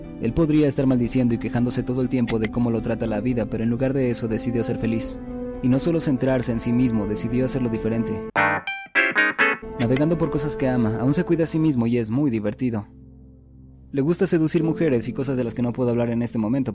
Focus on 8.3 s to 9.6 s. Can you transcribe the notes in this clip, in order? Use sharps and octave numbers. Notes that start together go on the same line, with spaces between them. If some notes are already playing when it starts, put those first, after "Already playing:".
G2 D#3 A3 D4 D#4
G5
C#4 E4 F4 G4 C5 C#5
G#3 C#4 D#4 A#4
A3 B3 C#4 G#4 A4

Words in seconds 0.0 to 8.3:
Él podría estar maldiciendo y quejándose todo el tiempo de cómo lo trata la vida, pero en lugar de eso decidió ser feliz. Y no solo centrarse en sí mismo, decidió hacerlo diferente.